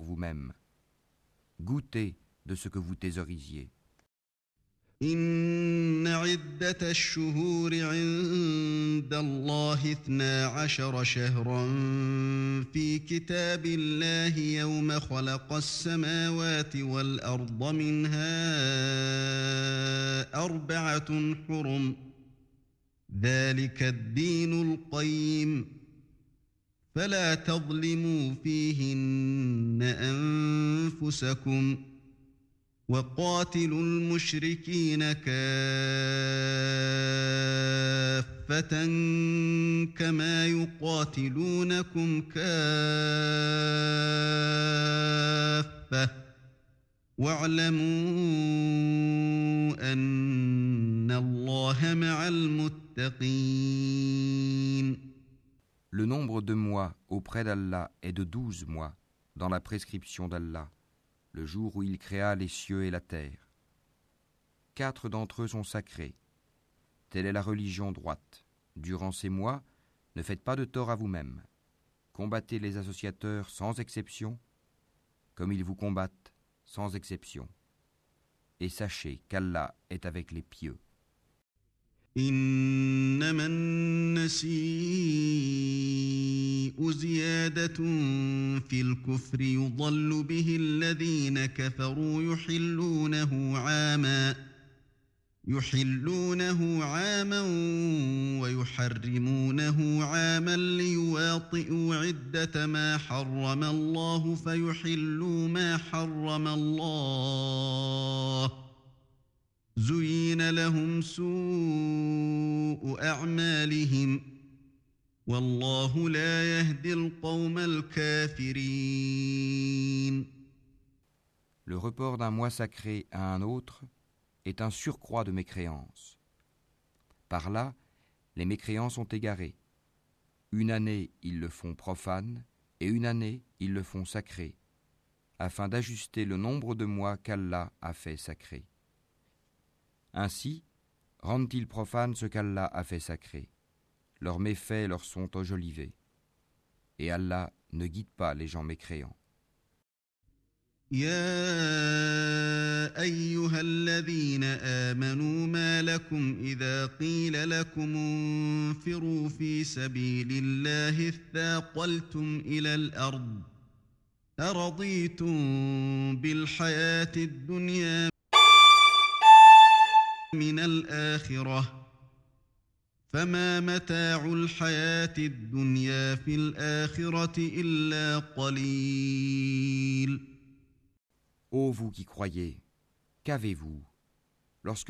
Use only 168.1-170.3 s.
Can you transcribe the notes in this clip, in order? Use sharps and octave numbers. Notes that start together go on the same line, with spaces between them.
D6
A5